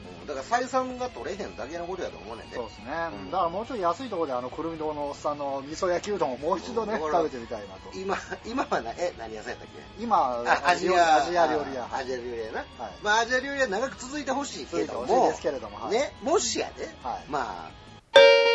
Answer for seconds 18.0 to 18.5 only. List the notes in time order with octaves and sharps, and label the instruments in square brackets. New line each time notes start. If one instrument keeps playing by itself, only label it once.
[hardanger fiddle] A#4 [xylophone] C#5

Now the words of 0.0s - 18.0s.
うんだから採算が取れへんだけのことやと思うねんで。そうですね。うんだからもうちょい安いところであの、くるみ堂のおっさんの味噌焼きうどんをもう一度ね、食べてみたいなと。今、今はな、え、何屋さんやったっけ？今、あアジア、アジア料理屋。アジア料理屋な。はいまあ、アジア料理屋長く続いてほしいけども、ですけれどもはいね、もしやで、はいまあ、